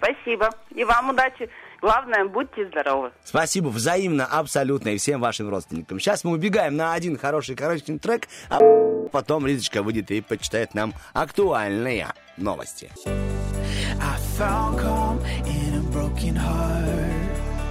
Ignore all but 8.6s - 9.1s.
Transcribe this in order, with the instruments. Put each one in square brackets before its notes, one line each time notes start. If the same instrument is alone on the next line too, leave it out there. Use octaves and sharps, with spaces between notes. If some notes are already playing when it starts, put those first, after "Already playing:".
Already playing: [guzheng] A2 F3 A#3 C4 D#4 F4